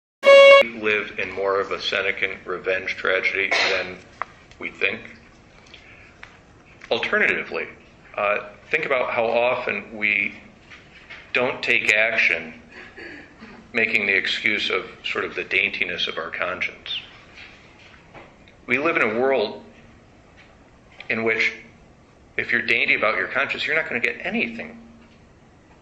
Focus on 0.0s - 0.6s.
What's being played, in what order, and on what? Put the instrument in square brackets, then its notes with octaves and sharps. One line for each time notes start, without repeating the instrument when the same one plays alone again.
[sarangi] C#5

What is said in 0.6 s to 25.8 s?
live in more of a Senecan revenge tragedy than we think. Alternatively, uh, think about how often we don't take action making the excuse of sort of the daintiness of our conscience. We live in a world in which if you're dainty about your conscience, you're not going to get anything